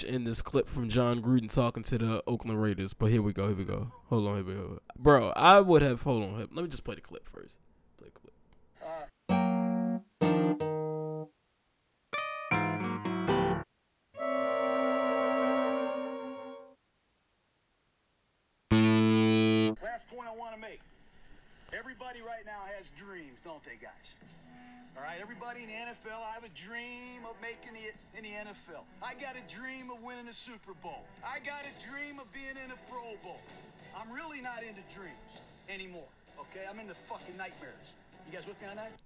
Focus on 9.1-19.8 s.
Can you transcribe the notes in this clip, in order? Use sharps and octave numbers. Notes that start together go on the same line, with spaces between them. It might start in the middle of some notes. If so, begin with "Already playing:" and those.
F#3 A#3 G5
D#3 F3 D4 D#4
D#3
D5 D#5
G#2 E3 E4 F4 D7
F#3 A#3
F#3 E4
D1 F3 F#3 A3 B3 G4 B5
C4 A#4 C#5 D5 E5
A2